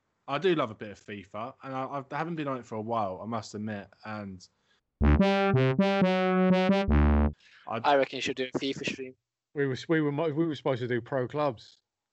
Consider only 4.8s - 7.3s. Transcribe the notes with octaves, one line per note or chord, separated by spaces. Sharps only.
D2
G3
C3
G3
F#3
F#3
G3
D2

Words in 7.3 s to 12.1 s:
I, I reckon you should do a FIFA stream. We were we were we were supposed to do pro clubs.